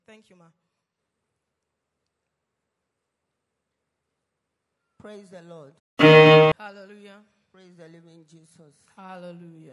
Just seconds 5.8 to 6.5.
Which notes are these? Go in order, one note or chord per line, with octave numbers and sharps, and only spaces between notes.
D#3